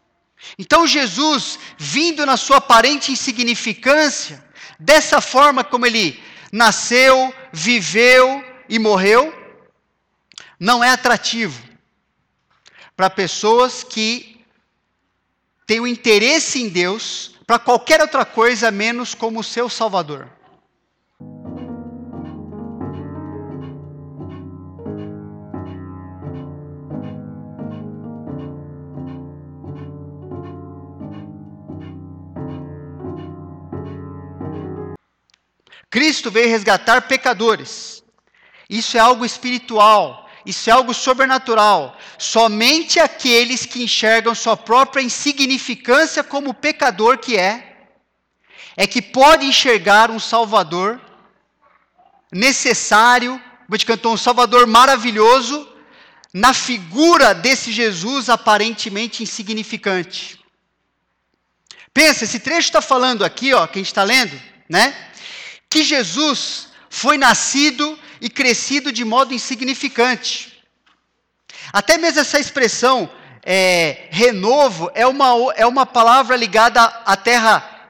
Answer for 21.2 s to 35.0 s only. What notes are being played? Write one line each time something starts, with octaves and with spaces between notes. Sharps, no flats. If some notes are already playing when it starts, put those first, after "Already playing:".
Already playing: G#2 D#3 B3
F2 D#3 A#3
B3
A#3
F2 D#3 A#3
G#3
G#3
A#3
F#2 D3 A#3
D4
D#4
G#4
F2 D3
F#2 D#3
A#4
G#2 D#3 G#4
F#2 D#3
F2 D3
G#2 D#3 B3
G#2 D#3 A#3
G#3
A#3
F2 D3 D4
F2 D3
F#2 D3
F#4
F#2 D3 F4
G#2 D#3 D4
F#2 D#3
F2 D3 D#4
F#4
F#2 D#3 F4
F#2 D3 G#4
F#2 D#3 A#4
G#4
F#4
G#4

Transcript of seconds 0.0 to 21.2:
Então Jesus, vindo na sua aparente insignificância, dessa forma como ele nasceu, viveu e morreu, não é atrativo. para pessoas que têm o interesse em Deus para qualquer outra coisa menos como seu Salvador.